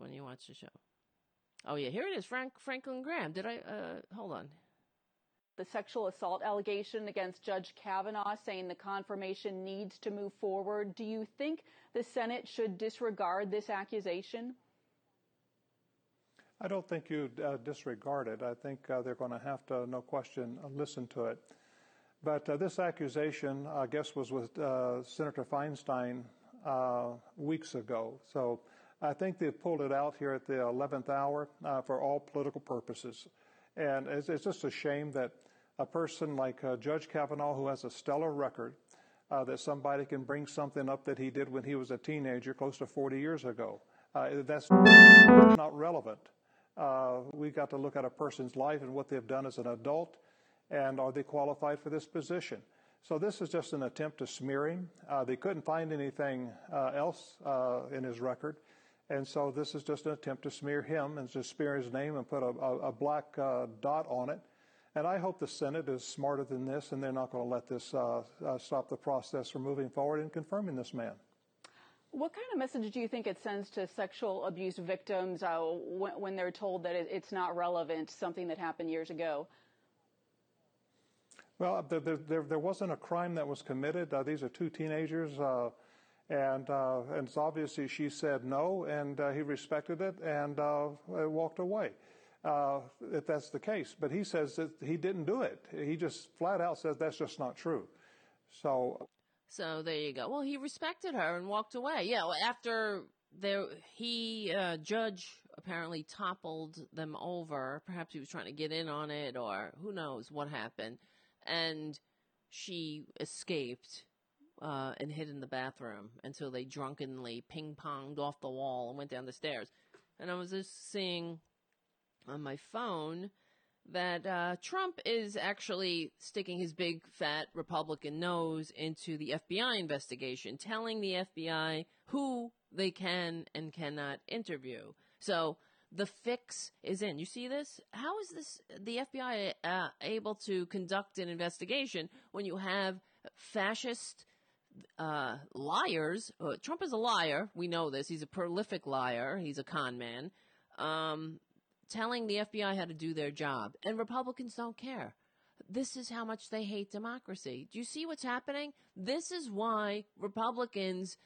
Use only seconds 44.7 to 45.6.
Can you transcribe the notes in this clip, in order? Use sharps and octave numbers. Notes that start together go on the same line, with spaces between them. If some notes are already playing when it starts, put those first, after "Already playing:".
Already playing: F#3 G3 B3
A3 A5
B3
A3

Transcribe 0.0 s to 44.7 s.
when you watch the show. Oh yeah, here it is. Frank Franklin Graham. Did I? Uh, hold on the sexual assault allegation against Judge Kavanaugh, saying the confirmation needs to move forward. Do you think the Senate should disregard this accusation? I don't think you uh, disregard it. I think uh, they're going to have to, no question, uh, listen to it. But uh, this accusation, I guess, was with uh, Senator Feinstein uh, weeks ago. So I think they've pulled it out here at the 11th hour for all political purposes. And it's, it's just a shame that a person like uh, Judge Kavanaugh, who has a stellar record, uh, that somebody can bring something up that he did when he was a teenager close to 40 years ago. Uh, that's